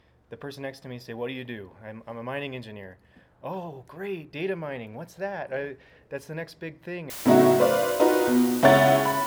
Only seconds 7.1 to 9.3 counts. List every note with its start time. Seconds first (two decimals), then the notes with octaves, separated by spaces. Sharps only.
7.25 A2 C#3 F#3 D#4 E4 F#4
7.60 B4 C5 D5 F5
8.00 D#4 F4 F#4 B4
8.27 B2
8.63 C#2 C#4 E4 C#5 F#5 A6
9.05 B5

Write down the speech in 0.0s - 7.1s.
the person next to me say, "What do you do?" I'm, I'm a mining engineer. Oh, great, data mining. What's that? I, that's the next big thing.